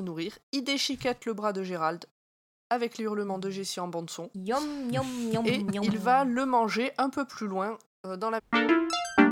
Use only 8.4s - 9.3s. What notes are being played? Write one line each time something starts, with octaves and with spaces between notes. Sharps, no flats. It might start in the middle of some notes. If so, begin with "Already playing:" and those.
A#3 D4 A4 A#4
E4 F4
F5 E6
G6
G3 A3 A#3 D4 G4